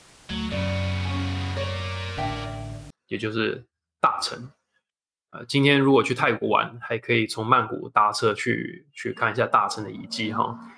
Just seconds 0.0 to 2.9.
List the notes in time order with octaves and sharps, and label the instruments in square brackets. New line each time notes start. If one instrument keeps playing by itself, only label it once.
[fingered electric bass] D2 A3 [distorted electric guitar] F#3
[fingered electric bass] F#2 F#3 [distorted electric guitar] C#3 B3 [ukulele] D5
[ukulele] C#4 G#5
[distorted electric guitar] A#4 D5 [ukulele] C#5
[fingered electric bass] A1 D3 [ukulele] D4 E5 G5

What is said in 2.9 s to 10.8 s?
也就是大城。呃，今天如果去泰国玩，还可以从曼谷搭车去去看一下大城的遗迹哈，